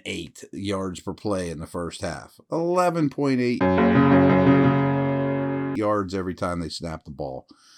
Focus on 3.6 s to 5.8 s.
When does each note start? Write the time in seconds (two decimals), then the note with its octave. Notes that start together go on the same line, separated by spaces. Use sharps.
3.61 F#2
3.78 F#1
3.95 C#3
4.12 F#2
4.29 F#2
4.46 C#3
4.64 C#3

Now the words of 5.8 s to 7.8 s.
yards every time they snapped the ball.